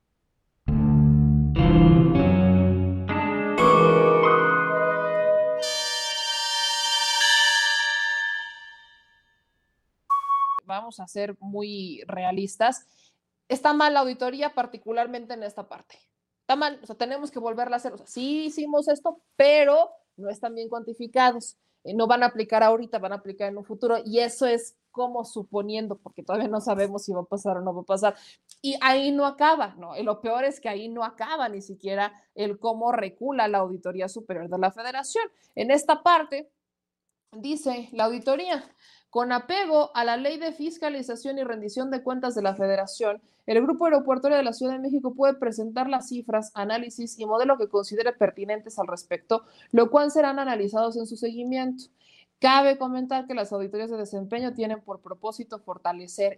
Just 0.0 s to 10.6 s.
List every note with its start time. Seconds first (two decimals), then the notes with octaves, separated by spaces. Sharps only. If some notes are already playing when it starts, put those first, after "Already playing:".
0.68 D2 D3
1.56 F1 C2 D3 E3 F4
1.96 C3
2.15 F#2 F#3 C#4
3.09 G#3 D4 A5
3.58 C#2 C#3 E3 D#4 F#4 A#4 C#6 D6
4.23 C6 D#6 F#6
4.70 B4 D#5
5.63 D5 A#5 G6
6.14 D5
7.21 G#6 A6 F#7
10.10 C#6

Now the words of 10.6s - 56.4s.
vamos a ser muy realistas, está mal la auditoría, particularmente en esta parte. Está mal, o sea, tenemos que volverla a hacer. O sea, sí hicimos esto, pero no están bien cuantificados. Eh, no van a aplicar ahorita, van a aplicar en un futuro. Y eso es como suponiendo, porque todavía no sabemos si va a pasar o no va a pasar. Y ahí no acaba, ¿no? Y lo peor es que ahí no acaba ni siquiera el cómo recula la Auditoría Superior de la Federación. En esta parte, dice la auditoría, con apego a la ley de fiscalización y rendición de cuentas de la Federación, el Grupo Aeroportuario de la Ciudad de México puede presentar las cifras, análisis y modelo que considere pertinentes al respecto, lo cual serán analizados en su seguimiento. Cabe comentar que las auditorías de desempeño tienen por propósito fortalecer